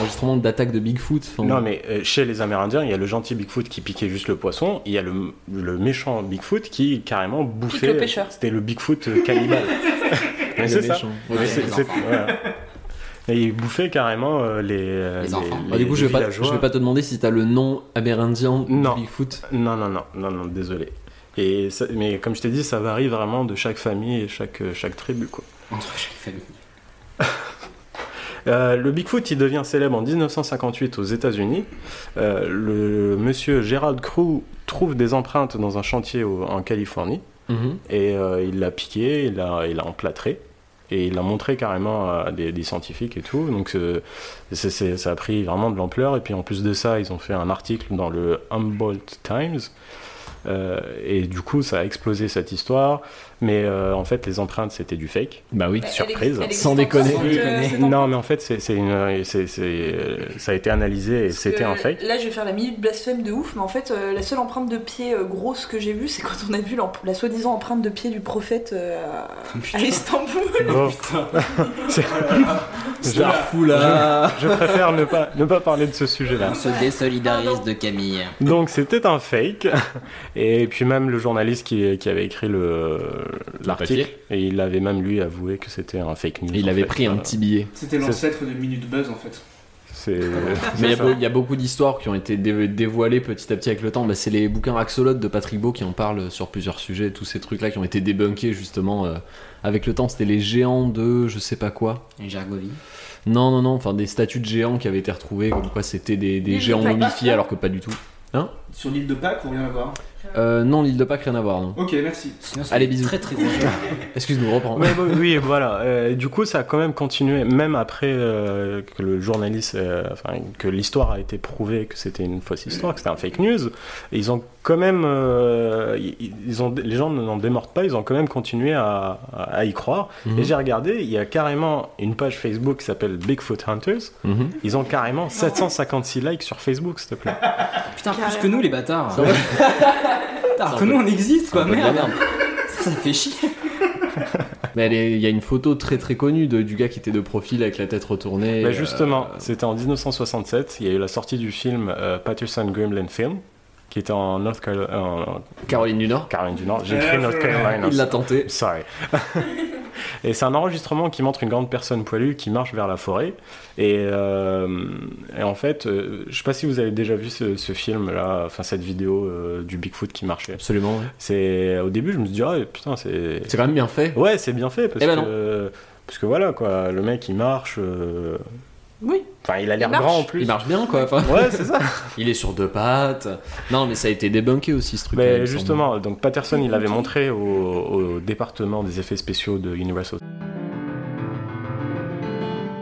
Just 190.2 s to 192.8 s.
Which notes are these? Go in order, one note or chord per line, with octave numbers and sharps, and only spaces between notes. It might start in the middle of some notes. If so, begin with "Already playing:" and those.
Already playing: E3 G3
E3 G3
D3 F3
B2 D3
C3 E3
B2 D3
A2 C3
A2
B2
A2 C3
B2 D3
F3
C3 E3
D3 F3
A3
E3 G3
F3 A3
G3
A3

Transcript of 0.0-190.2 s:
d'attaque de Bigfoot. Non, mais euh, chez les Amérindiens, il y a le gentil Bigfoot qui piquait juste le poisson. Il y a le, le méchant Bigfoot qui carrément bouffait. le pêcheur. C'était le Bigfoot euh, cannibale. Mais c'est ça. Mais c'est-. Et il bouffait carrément euh, les, euh, Les enfants. Ah, du coup, je vais, pas, je vais pas te demander si t'as le nom amérindien Non. de Bigfoot. Non, non, non, non, non, désolé. Et ça- mais comme je t'ai dit, ça varie vraiment de chaque famille et chaque, chaque tribu. Quoi. Entre chaque famille. Euh, le Bigfoot, il devient célèbre en 1958 aux États-Unis. Euh, le monsieur Gerald Crew trouve des empreintes dans un chantier au- en Californie Mhm. et euh, il l'a piqué, il l'a, il emplâtré et il l'a montré carrément à des, des scientifiques et tout. Donc ça a pris vraiment de l'ampleur. Et puis en plus de ça, ils ont fait un article dans le Humboldt Times. Euh, et du coup, ça a explosé cette histoire. Mais euh, en fait, les empreintes, c'était du fake. Bah oui. Surprise. Elle existe Sans déconner. cette, euh, cette Non, mais en fait, c'est, c'est une, c'est, c'est, ça a été analysé et Parce c'était un fake. Là, je vais faire la minute blasphème de ouf, mais en fait, euh, la seule empreinte de pied euh, grosse que j'ai vue, c'est quand on a vu la soi-disant empreinte de pied du prophète euh, à- Istanbul. Bon. C'est- Starfoula. je préfère ne pas, ne pas parler de ce sujet-là. On se désolidarise de Camille. Donc c'était un fake. Et puis même le journaliste qui, qui avait écrit le, l'article, papier. et il avait même lui avoué que c'était un fake news. Et il avait fait. pris un petit billet. C'était l'ancêtre de Minute Buzz en fait. Mais il y, a y beaucoup d'histoires qui ont été dé- dévoilées petit à petit avec le temps. Bah, c'est les bouquins Axolot de Patrick Beau qui en parlent sur plusieurs sujets. Tous ces trucs-là qui ont été débunkés justement euh, avec le temps. C'était les géants de je sais pas quoi. Jargovie. Non, non, non. Enfin, des statues de géants qui avaient été retrouvées. Comme quoi c'était des, des géants momifiés alors que pas du tout. Sur l'île de Pâques ou rien à voir Euh, non, l'île de Pâques, rien à voir. Non. Ok, merci. Allez, bisous. Très très. Excuse-nous, reprends. Ouais, bah, oui, voilà. Euh, du coup, ça a quand même continué, même après euh, que le journaliste, euh, enfin, que l'histoire a été prouvée que c'était une fausse histoire, que c'était un fake news. Ils ont quand même, euh, ils ils ont, les gens n'en démordent pas, ils ont quand même continué à, à y croire. Mhm. Et j'ai regardé, il y a carrément une page Facebook qui s'appelle Bigfoot Hunters. Mhm. Ils ont carrément 756 likes sur Facebook, s'il te plaît. Putain, plus que nous les bâtards. Ça va Putain, alors que nous on existe quoi, merde. merde. Ça, ça fait chier. Mais il y a une photo très très connue de- du gars qui était de profil avec la tête retournée. Bah, euh, justement, c'était en 1967, il y a eu la sortie du film euh, Patterson Gremlin Film, qui était en North Carolina, Caroline du Nord. Caroline du Nord. J'ai écrit North Carolina. Il l'a tenté. Sorry. et c'est un enregistrement qui montre une grande personne poilue qui marche vers la forêt. Et, euh, et en fait, euh, je sais pas si vous avez déjà vu ce, ce film-là, enfin cette vidéo euh, du Bigfoot qui marchait. Absolument. ouais. C'est au début, je me suis dit, ah putain, c'est. C'est quand même bien fait. Ouais, c'est bien fait parce Eh ben que. Parce que voilà, quoi, le mec il marche. Oui. Enfin, il a l'air grand en plus. Il marche bien quoi. Enfin, Ouais, c'est ça. il est sur deux pattes. Non, mais ça a été débunké aussi ce truc. Mais justement, donc Patterson, il l'avait montré au, au département des effets spéciaux de Universal